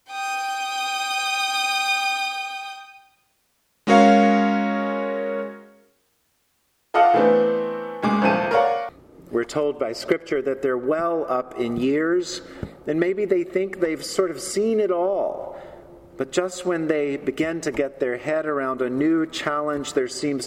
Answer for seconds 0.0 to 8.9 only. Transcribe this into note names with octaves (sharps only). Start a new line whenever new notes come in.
G5 D#6
G#3 C#4 F#4 A#4 C#5 F5
F4 A4 D#5 F5 F#5 D6
E3 A3 B3 C4 D4
F#1 G#3 D6
D#1 C2 F3 C4 A5 D#7
A#4 C#5 D5 F5 F#5